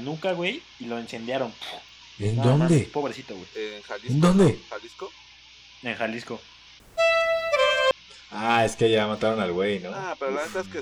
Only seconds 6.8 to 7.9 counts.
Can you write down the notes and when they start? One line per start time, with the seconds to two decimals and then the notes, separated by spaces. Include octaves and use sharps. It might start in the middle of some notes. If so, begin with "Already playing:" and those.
6.98 E5
7.52 D5
7.58 C5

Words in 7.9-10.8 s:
Ah, es que ya mataron al güey, ¿no? Ah, pero la neta es que